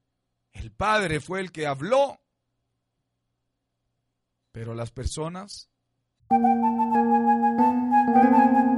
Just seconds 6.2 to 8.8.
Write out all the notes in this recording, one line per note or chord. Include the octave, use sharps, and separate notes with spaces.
A#3 G5
F#5
G5
A5
A5
A5
A#3 G#5
G#5
G#5
G#5
B3 A5
G#5
A#3
B3 G5
C4 G#5
A5
G#5
G#5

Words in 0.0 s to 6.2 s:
El Padre fue el que habló. Pero las personas